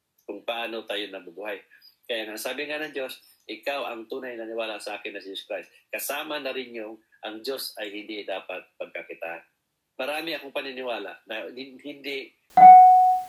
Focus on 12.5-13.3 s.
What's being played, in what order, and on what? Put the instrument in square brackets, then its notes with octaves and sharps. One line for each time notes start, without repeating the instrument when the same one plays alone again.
[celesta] F#5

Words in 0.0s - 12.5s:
Kung paano tayo nabubuhay. Kaya nga sabi nga ng Diyos, ikaw ang tunay na niwala sa akin na Jesus Christ. Kasama na rin yung ang Diyos ay hindi dapat pagkakitaan. Marami akong paniniwala na hindi